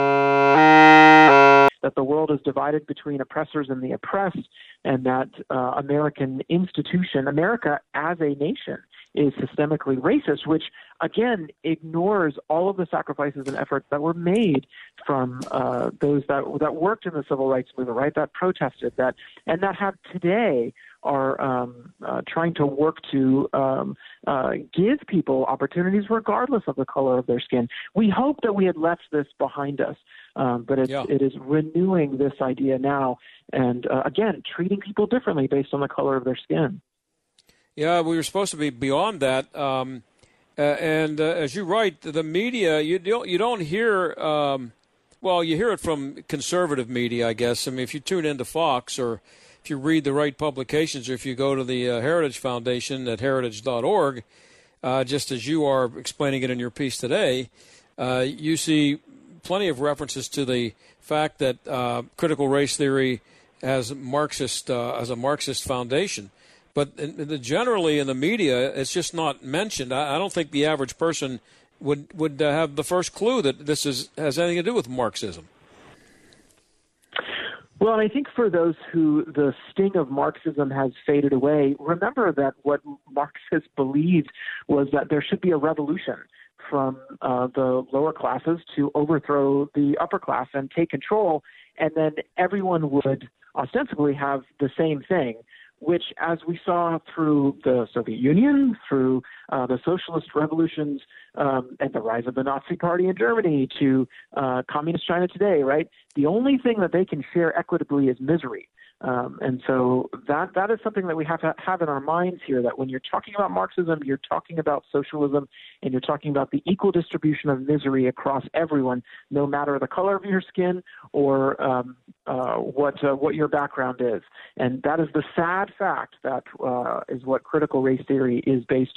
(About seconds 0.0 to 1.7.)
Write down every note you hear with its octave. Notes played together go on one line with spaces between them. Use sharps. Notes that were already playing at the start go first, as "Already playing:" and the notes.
Already playing: C#3
D#3
C#3